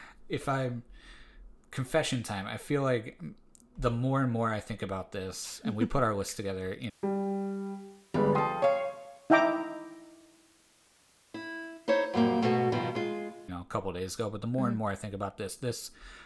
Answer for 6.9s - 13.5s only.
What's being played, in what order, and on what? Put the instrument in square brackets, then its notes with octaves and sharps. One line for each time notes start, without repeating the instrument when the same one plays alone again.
[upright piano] G3
[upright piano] G1 G#3 B4 [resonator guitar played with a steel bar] G3
[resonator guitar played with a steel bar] F3 A4 [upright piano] G5 C6 D#6
[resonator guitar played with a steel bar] C#5 F5
[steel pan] D#4 E4 E5 G5 A#5 D6
[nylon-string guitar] E4
D#4 E4 C5 C#5
F#2 A#2 G3 A3 A#3 C4
G#2 B2 A3 B3 F#4
G2 B2 D#3 F3
G#3 F4